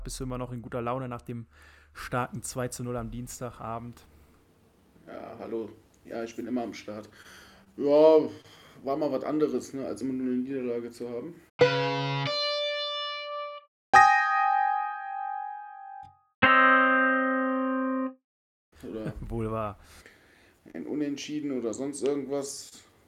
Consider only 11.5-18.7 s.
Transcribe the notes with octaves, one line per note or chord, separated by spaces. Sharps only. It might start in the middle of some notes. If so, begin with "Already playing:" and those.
C#3 B4
D5
G5 G#5 D#6 A#6
C4 C5 C#5 D#5 E6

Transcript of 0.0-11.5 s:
Bist du immer noch in guter Laune nach dem starken 2 zu 0 am Dienstagabend? Ja, hallo. Ja, ich bin immer am Start. Ja, war mal was anderes, ne, als immer nur eine Niederlage zu haben.